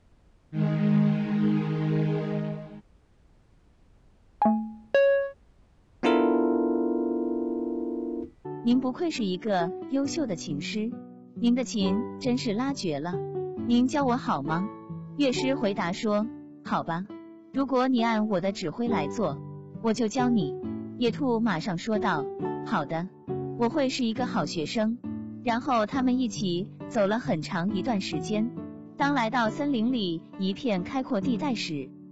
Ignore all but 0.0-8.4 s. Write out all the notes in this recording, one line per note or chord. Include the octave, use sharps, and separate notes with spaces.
D#3 G#3
A3 G#5
C#5
B3 D4 E4 F4 A4 A#4